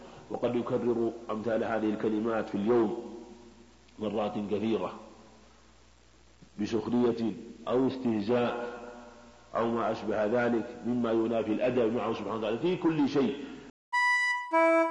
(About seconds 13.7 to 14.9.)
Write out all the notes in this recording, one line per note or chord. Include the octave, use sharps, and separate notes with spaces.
B5
E4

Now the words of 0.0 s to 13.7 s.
وقد يكرر أمثال هذه الكلمات في اليوم مرات كثيرة بسخرية أو استهزاء أو ما أشبه ذلك مما ينافي الأدب معه سبحانه وتعالى في كل شيء